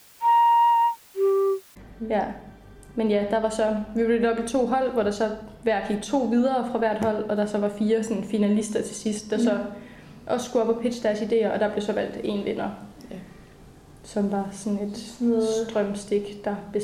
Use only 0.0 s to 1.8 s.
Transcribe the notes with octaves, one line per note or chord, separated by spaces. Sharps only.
A#5
G4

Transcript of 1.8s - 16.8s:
Ja. Men ja, der var så, vi blev delt op i to hold, hvor der så hver gik to videre fra hvert hold, og der så var fire sådan, finalister til sidst, der Mm. så også skulle op og pitche deres idéer, og der blev så valgt en vinder. Ja. som var sådan et strømstik, der,